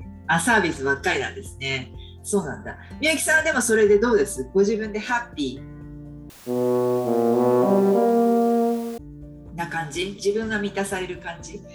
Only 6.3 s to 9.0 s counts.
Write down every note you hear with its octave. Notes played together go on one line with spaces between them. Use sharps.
B2
A#2
B2
G3
A#3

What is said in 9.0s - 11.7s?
な感じ？自分が満たされる感じ？